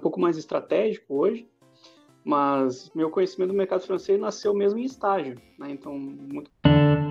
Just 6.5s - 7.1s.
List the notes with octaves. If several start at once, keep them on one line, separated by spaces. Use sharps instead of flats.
E2 D3 D4